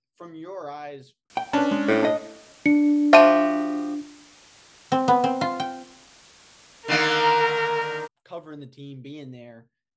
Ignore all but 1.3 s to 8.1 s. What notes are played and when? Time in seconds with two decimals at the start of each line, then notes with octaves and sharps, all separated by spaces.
1.37 G5
1.53 C#4 D4 B4 A5
1.71 G#3
1.88 A2
2.02 D4 D#5
2.66 D4 C#7
3.13 F3 F#4 G4 E5 D#7
4.92 C4
5.08 B3
5.24 C4
5.41 F4
5.60 G5
6.88 D3 D#3 A#3 A#4